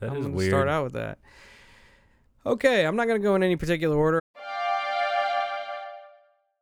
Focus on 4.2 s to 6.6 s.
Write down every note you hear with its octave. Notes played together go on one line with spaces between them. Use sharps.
D5 F5 G5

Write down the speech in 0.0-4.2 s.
That I'm is gonna weird. start out with that. Okay, I'm not going to go in any particular order.